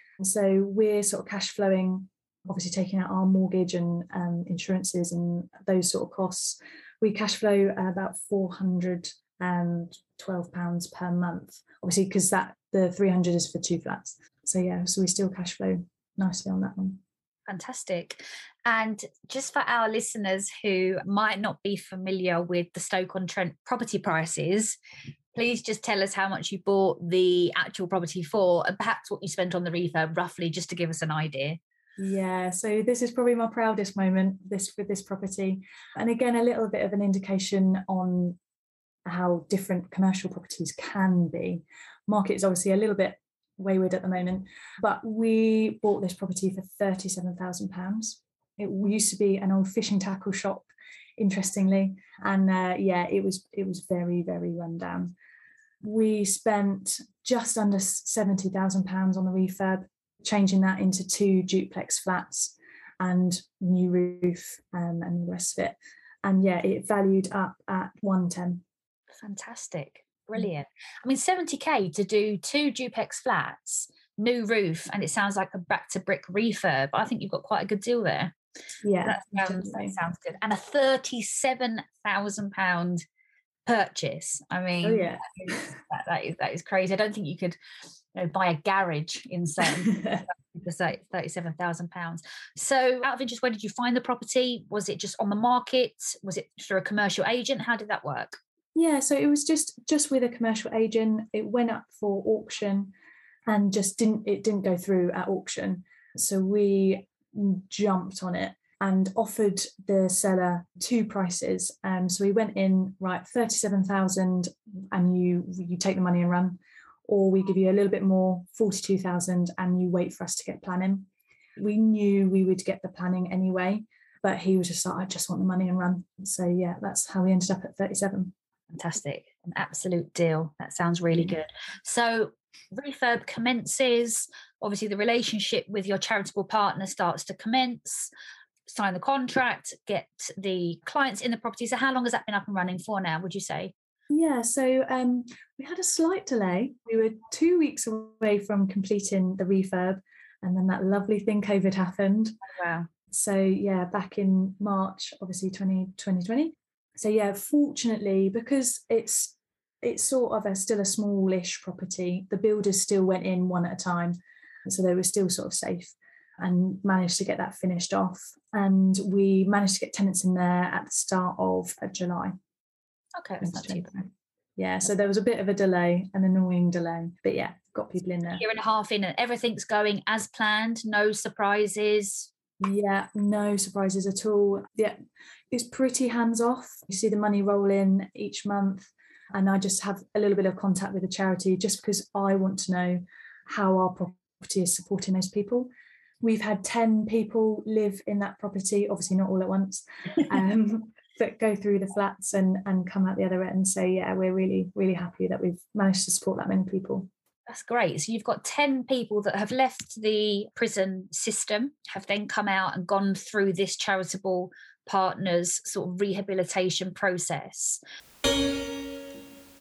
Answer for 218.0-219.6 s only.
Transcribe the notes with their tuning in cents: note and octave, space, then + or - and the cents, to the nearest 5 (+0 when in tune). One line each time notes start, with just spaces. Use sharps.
C#4 +0 A#4 +0